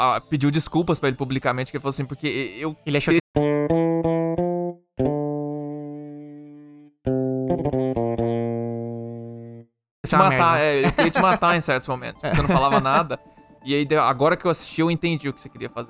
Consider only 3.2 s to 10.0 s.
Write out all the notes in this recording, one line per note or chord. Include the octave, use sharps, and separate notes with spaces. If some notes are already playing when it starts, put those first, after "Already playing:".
D3
E3
E3
F3
C3
D3
C3
F3
E3
D3
C3
A#2
A#2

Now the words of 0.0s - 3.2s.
a- pediu desculpas pra ele publicamente, que ele falou assim, porque eu Ele achou queria